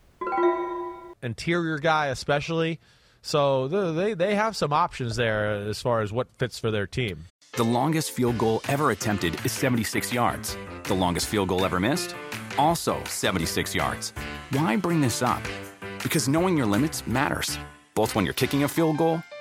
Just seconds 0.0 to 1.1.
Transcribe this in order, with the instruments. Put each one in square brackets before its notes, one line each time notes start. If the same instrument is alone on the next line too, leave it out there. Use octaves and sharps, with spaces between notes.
[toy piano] F#4
B4
G5
F4
E5